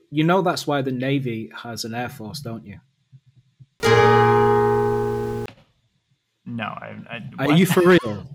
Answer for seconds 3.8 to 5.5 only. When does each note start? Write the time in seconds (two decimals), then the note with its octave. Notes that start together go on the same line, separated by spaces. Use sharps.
3.83 A#2 G#4 A#4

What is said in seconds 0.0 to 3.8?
You know that's why the Navy has an air force, don't you?